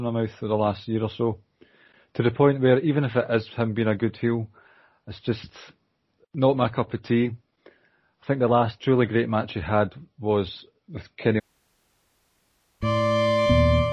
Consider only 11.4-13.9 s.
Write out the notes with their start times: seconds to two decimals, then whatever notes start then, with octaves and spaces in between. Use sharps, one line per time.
12.82 A2 D5 C6
13.49 D#2 A#2 B3